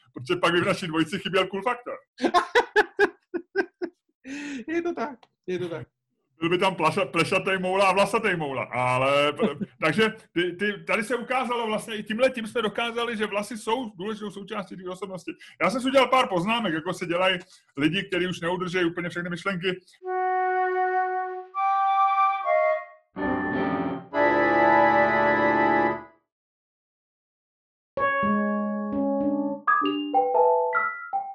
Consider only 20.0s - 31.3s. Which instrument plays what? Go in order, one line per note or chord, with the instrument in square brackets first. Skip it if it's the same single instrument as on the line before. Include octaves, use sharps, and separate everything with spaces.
[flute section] F#4
G5 D6
D#5 F5 C#6
[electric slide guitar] F#2 D4 D5 [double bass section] G3 A3 C4
[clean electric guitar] C3 C#4 G4 [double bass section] F3
[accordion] D2 A#2 D4 E4 G#4 B5
[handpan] C#5
G#3
C#4
D4
[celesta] D6 D#6 G#6
D4 G4 F7
B4 G5
B4 E5 G#5 A5
E6 F6 B6
G5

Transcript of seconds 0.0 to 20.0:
protože pak by v naší dvojici chyběl cool faktor. je to tak, je to tak. Byl by tam plaša, plešatý moula a vlasatý moula. Ale, takže ty, ty, tady se ukázalo vlastně, i tímhle tím jsme dokázali, že vlasy jsou důležitou součástí té osobnosti. Já jsem si udělal pár poznámek, jako se dělají lidi, kteří už neudrží úplně všechny myšlenky.